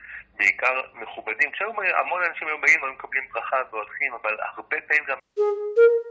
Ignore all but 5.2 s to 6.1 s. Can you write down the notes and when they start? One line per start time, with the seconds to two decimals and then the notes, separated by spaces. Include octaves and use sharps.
5.38 G#4
5.77 A#4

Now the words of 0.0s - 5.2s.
בעיקר מכובדים, כשהיו המון אנשים היו באים, היו מקבלים ברכה והולכים, אבל הרבה פעמים גם